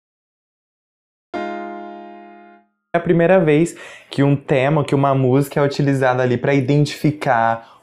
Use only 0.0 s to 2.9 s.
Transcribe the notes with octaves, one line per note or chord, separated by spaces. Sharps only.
G#3 D#4 F4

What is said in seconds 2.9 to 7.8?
a primeira vez que um tema, que uma música é utilizada ali para identificar